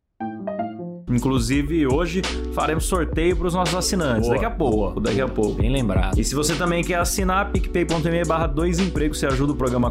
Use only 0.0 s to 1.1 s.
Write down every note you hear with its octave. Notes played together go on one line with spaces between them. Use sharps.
A2 G5
G3
D#5
A2 F5
F3